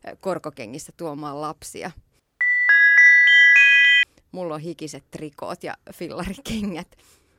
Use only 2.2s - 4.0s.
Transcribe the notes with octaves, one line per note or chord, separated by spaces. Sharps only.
B6
G#6
B6
G7
D#7
G7